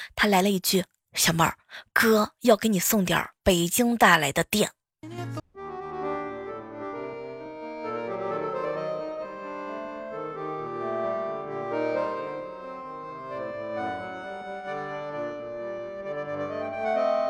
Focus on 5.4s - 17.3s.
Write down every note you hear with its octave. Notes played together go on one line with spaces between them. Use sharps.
D#2 G4
F#4
D#2 G4
F#4
D4 G4
A#2
A2 A4
D4
G4
C3 A#4
C3
D#4
A#3
A#2 A4
A#4
F#3 G4
G4
D#3 A4
A4
D#3 C5
D5
F#3 D#5
D#4
G3 C5
D4
A3
A3
D#3 A4
D#3 G4
A#2
A3
G3
D3
A#2 G4
D#4 A#4
G3 C5
D3
F#3
C4
D#3
C3
A2 D5
A2
F#2 F#5
F#3
G3
G3
D3 D5
D4
A#2 D5
A#2
G3
G3
D3 D5
D5
G2 D5
D5
A3 D#5
G5
A3 G5
F#5
C4 D#5